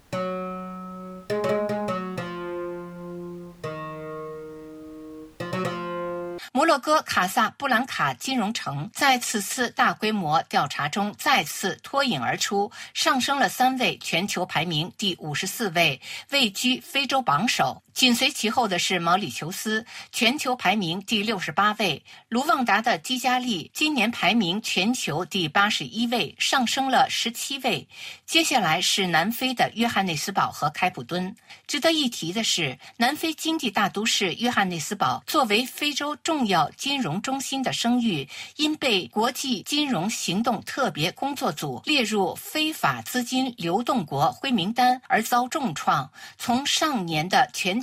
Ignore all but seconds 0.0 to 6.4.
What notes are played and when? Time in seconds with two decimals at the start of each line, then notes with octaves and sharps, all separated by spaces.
0.13 F#3
1.30 G#3
1.44 F#3
1.49 G#3
1.69 G#3
1.88 F#3
2.18 F3
3.64 D#3
5.40 F3
5.53 F#3
5.65 F3